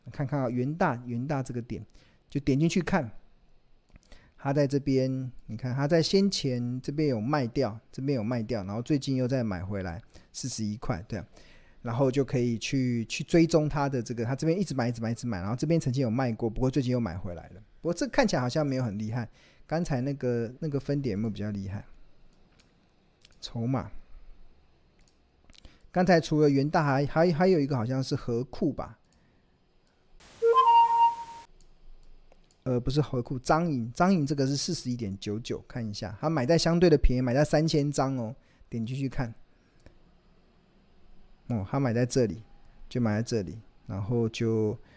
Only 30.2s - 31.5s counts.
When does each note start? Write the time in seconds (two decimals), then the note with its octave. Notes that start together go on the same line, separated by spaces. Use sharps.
30.43 A#4
30.54 C6
30.65 A#5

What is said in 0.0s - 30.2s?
看看啊，元大元大这个点。就点进去看，他在这边，你看他在先前这边有卖掉，这边有卖掉，然后最近又再买回来四十一块，对啊，然后就可以去去追踪他的这个，他这边一直买，一直买，一直买，然后这边曾经有卖过，不过最近又买回来了。不过这看起来好像没有很厉害，刚才那个那个分点有没有比较厉害？筹码，刚才除了元大还还还有一个好像是和库吧。